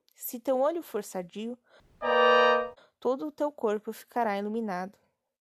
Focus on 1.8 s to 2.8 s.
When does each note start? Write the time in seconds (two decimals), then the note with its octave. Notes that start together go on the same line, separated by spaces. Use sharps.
2.03 A#3 B4 D5 D#5 G5 A#5